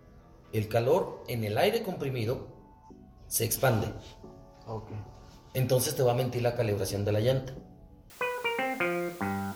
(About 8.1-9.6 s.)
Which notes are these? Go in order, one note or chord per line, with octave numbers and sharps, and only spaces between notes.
B4
A#4
C4
F3
G2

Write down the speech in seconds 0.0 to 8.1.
El calor en el aire comprimido se expande, Ok. entonces te va a mentir la calibración de la llanta.